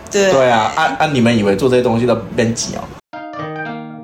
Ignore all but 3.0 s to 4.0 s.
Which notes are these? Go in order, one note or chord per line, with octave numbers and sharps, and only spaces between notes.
D#4 F5
D5
D#3 D#5
G5
A#3 F5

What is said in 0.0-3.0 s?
对对啊，按、啊、按你们以为做这些东西都编辑哦，